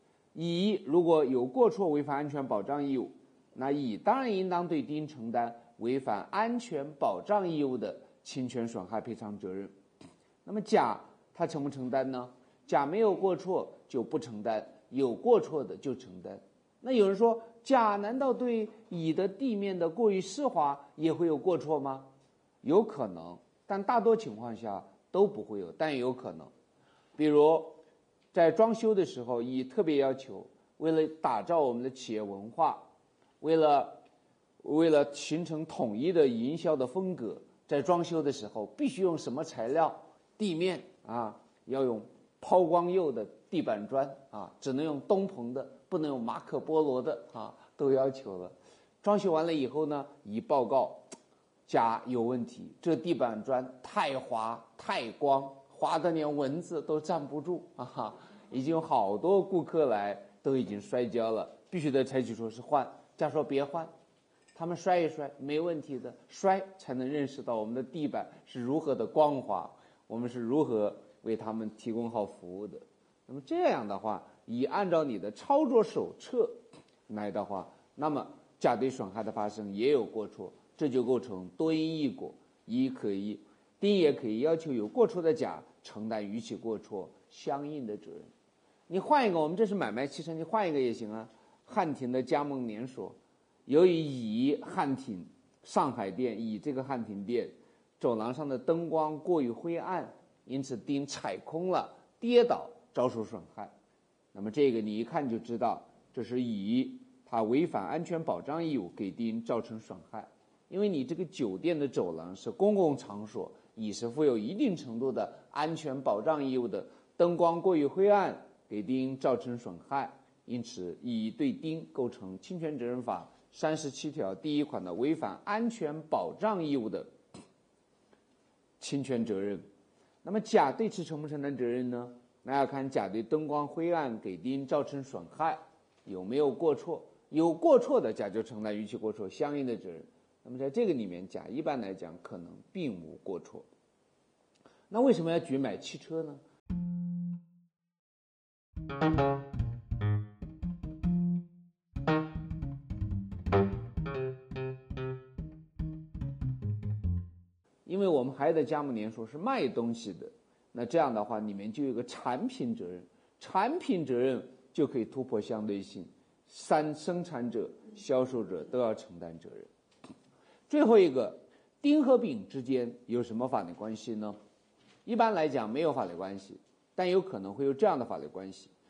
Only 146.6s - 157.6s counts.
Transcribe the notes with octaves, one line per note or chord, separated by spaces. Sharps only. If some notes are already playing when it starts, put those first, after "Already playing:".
F3
D#3
C#3
D#3
C3
C#3
C3
A#2
A#2
G#2
D#3
F3
D#3
F3
C#3
D#3
D#3
D#3
C#3
G#2
G#2
G2
F2
F2
G2
A#2
D#3
C#3
C3
C#3
C3
C#3
C3
D#3
D#3
D#3
C#3
C3
G#2
G#2
F2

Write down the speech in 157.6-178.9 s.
因为我们还的加盟连锁是卖东西的，那这样的话里面就有个产品责任，产品责任就可以突破相对性，三生产者、销售者都要承担责任。最后一个，丁和丙之间有什么法律关系呢？一般来讲没有法律关系，但有可能会有这样的法律关系：